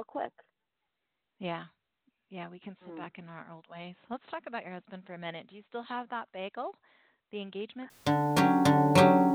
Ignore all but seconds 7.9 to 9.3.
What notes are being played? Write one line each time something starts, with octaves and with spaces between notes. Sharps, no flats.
D3
F#3 C#4 G4
D3
F#3 C#4 G4